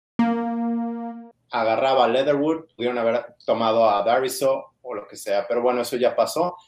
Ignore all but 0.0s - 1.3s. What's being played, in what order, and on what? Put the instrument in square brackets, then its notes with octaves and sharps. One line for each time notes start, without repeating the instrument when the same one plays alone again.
[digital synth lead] A#3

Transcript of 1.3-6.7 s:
agarraba a Leatherwood, pudieron haber tomado a Dariso o lo que sea. Pero bueno, eso ya pasó.